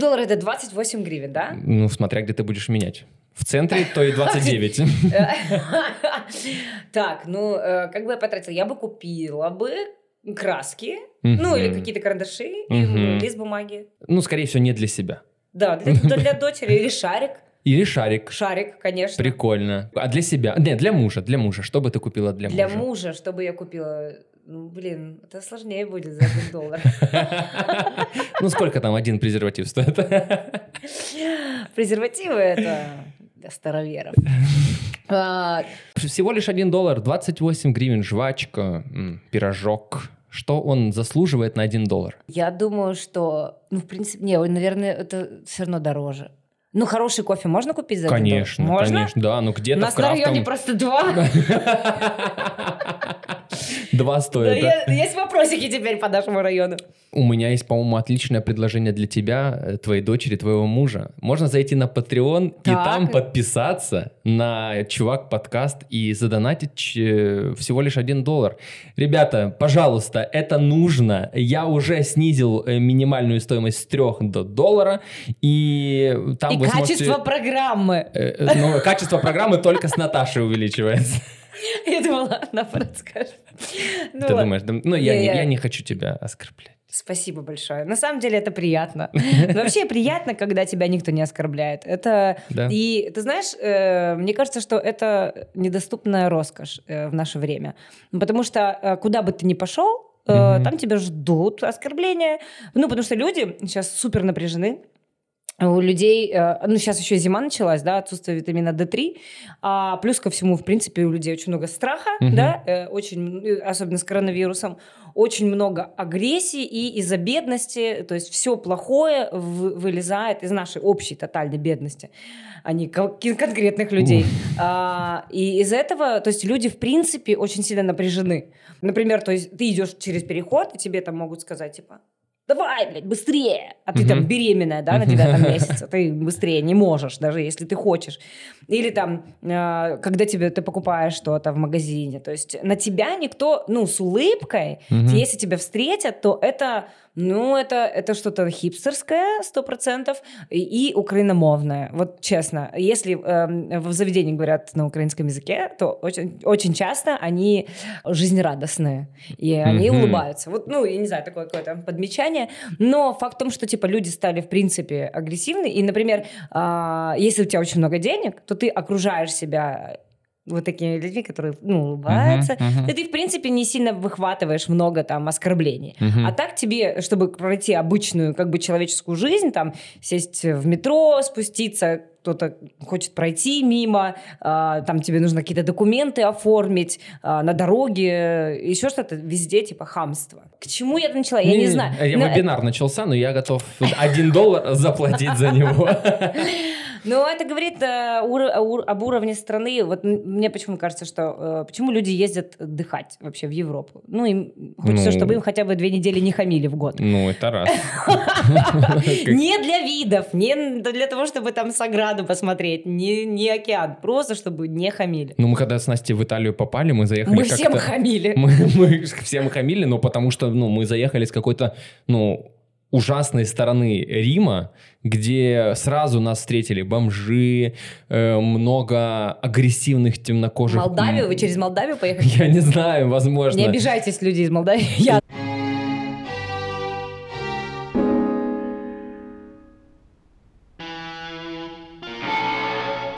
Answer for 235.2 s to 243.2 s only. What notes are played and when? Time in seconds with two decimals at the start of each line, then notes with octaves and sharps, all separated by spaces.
235.32 A2 C#3 G#4
236.25 G1 G4 B4
237.29 C#2 G4 A#4
237.95 G#3 B3 C#4 D#4
240.80 E3
242.03 A#3 F4
242.23 B1 C#4 A4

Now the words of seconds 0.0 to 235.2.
доллар это 28 гривен, да? Ну, смотря где ты будешь менять. В центре то и 29. Так, ну, э, как бы я потратила? Я бы купила бы краски, ну, или какие-то карандаши, и лист бумаги. Ну, скорее всего, не для себя. Да, для, для- для дочери. Или шарик. Или шарик. Шарик, конечно. Прикольно. А для себя? Нет, для мужа, для мужа. Что бы ты купила для, Для мужа? мужа, чтобы я купила... Ну, блин, это сложнее будет за один доллар. Ну, сколько там один презерватив стоит? Презервативы это для староверов. А, Всего лишь один доллар, 28 гривен, жвачка, пирожок. Что он заслуживает на один доллар? Я думаю, что, ну, в принципе, не, наверное, это все равно дороже. Ну, хороший кофе можно купить за? Конечно, Можно? конечно, да, ну У где-то в нас на районе крафтом просто два. два стоит. е- Есть вопросики теперь по нашему району. У меня есть, по-моему, отличное предложение для тебя, э, твоей дочери, твоего мужа. Можно зайти на Patreon и там подписаться на Чувак подкаст и задонатить э, всего лишь один доллар. Ребята, пожалуйста, это нужно. Я уже снизил э, минимальную стоимость с 3 до доллара, и там вы качество сможете... программы. э, э, ну, качество программы только с Наташей увеличивается. Я думала, наоборот скажет. Ну Ты думаешь, ну я, не- хочу тебя оскорблять. Спасибо большое. На самом деле это приятно. Вообще приятно, когда тебя никто не оскорбляет. Это Да. и ты знаешь, э, мне кажется, что это недоступная роскошь э, в наше время, потому что э, куда бы ты ни пошел, там тебя ждут оскорбления. Ну потому что люди сейчас супер напряжены. У людей, э, ну сейчас еще зима началась, да, отсутствие витамина D3, а плюс ко всему, в принципе, у людей очень много страха, Мгм. да, э, очень, э, особенно с коронавирусом, очень много агрессии и из-за бедности, то есть все плохое вы- вылезает из нашей общей тотальной бедности, а не кон- конкретных людей. А, и из этого, то есть люди в принципе очень сильно напряжены. Например, то есть ты идешь через переход, и тебе там могут сказать типа давай, блядь, быстрее. А ты там беременная, да, на девятом месяце. Ты быстрее не можешь, даже если ты хочешь. Или там, э, когда тебе, ты покупаешь что-то в магазине. То есть на тебя никто, ну, с улыбкой, если тебя встретят, то это, ну, это, это что-то хипстерское, сто процентов, и, и украиномовное. Вот честно, если эм, в заведении говорят на украинском языке, то очень, очень часто они жизнерадостные, и они Мгм. улыбаются. Вот, ну, я не знаю, такое какое-то подмечание. Но факт в том, что, типа, люди стали, в принципе, агрессивны. И, например, а, если у тебя очень много денег, то ты окружаешь себя вот такими людьми, которые, ну, улыбаются. Мгм, мгм. И ты, в принципе, не сильно выхватываешь много там оскорблений. Мгм. А так тебе, чтобы пройти обычную, как бы, человеческую жизнь, там, сесть в метро, спуститься, кто-то хочет пройти мимо, а, там тебе нужно какие-то документы оформить а, на дороге, еще что-то, везде типа хамство. К чему я это начала? Я не, знаю. Я Но- вебинар начался, но я готов один доллар заплатить за него. Но это говорит э, ур- ур- об уровне страны. Вот мне почему кажется, что э, почему люди ездят отдыхать вообще в Европу? Ну, им хочется, Ну. чтобы им хотя бы две недели не хамили в год. Ну, это раз. Не для видов, не для того, чтобы там Саграду посмотреть, не, океан, просто чтобы не хамили. Ну, мы когда с Настей в Италию попали, мы заехали Мы всем хамили. Мы, мы всем хамили, но потому что, ну, мы заехали с какой-то, ну, ужасной стороны Рима, где сразу нас встретили бомжи, э, много агрессивных темнокожих. Молдавию? Вы через Молдавию поехали? Я не знаю, возможно. Не обижайтесь, люди из Молдавии, я